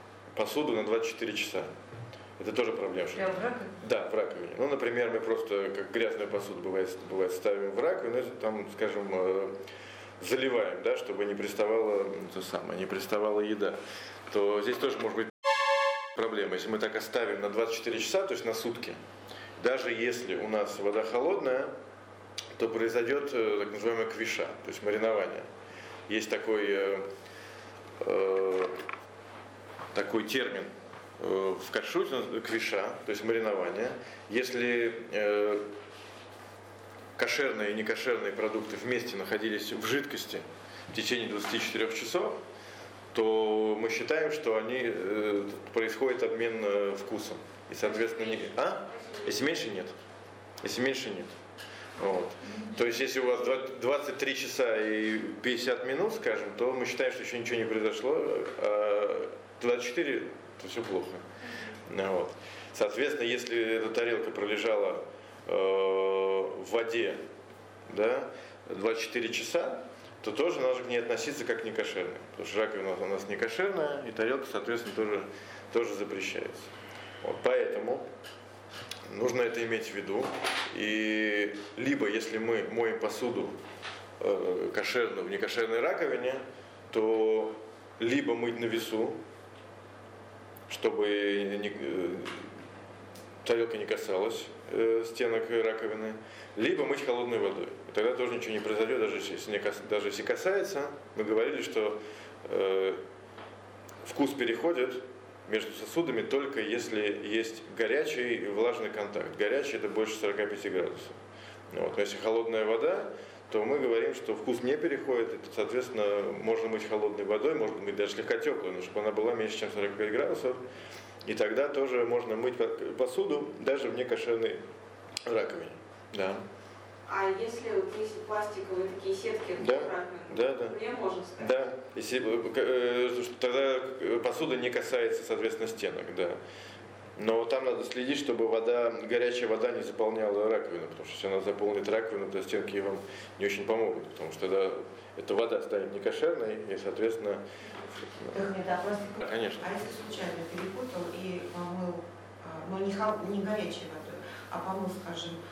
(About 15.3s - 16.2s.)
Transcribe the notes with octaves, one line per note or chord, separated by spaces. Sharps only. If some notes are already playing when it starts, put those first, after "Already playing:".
C#5 A5 C6